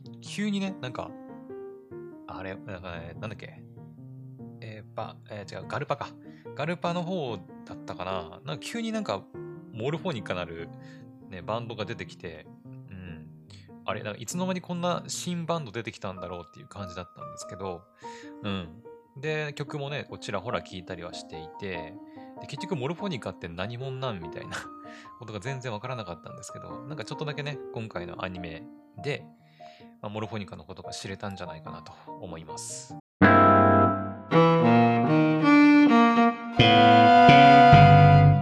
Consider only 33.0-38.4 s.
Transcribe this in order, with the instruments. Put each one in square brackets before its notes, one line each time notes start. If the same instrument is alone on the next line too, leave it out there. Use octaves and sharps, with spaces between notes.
[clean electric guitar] G2 G#3 A#3 C4 E4
[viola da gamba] E3
A#2
D#3
D4
A#3
[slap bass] A2 [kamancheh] B3 F5
[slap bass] C#3
G1 C#3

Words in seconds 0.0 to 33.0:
急にね、なんか、あれ、なんかね、なんだっけ？えー、パ、えー、違う、ガルパか。ガルパの方だったかな。なんか急になんか、モルフォニカなる、ね、バンドが出てきて、うん。あれ、なんかいつの間にこんな新バンド出てきたんだろうっていう感じだったんですけど、うん。で、曲もね、こちらほら聴いたりはしていて、で結局モルフォニカって何者なんみたいなことが全然わからなかったんですけど、なんかちょっとだけね、今回のアニメで、まあ、モルフォニカのことが知れたんじゃないかなと思います。